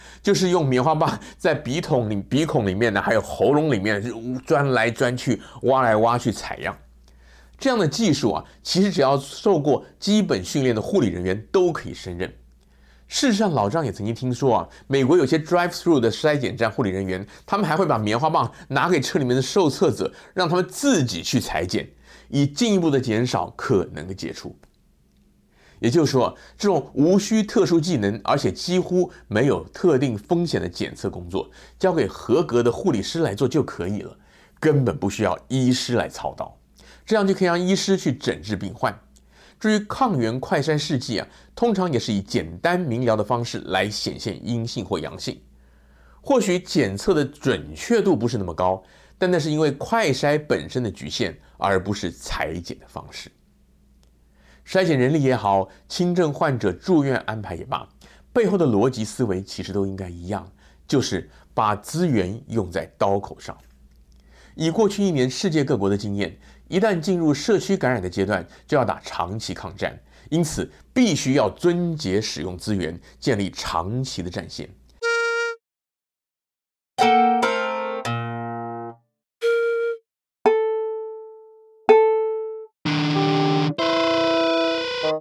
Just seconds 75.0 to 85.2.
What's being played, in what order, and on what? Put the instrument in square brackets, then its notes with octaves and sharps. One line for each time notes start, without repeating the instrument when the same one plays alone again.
[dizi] A#4
[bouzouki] A#3 A4 F#5 G5
A3 C4 A#4
A#2
[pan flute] A#4
[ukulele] A4
A4
[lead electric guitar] D#3 D4
[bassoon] G4
[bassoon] E4 [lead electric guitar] B4 C5
[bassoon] D#3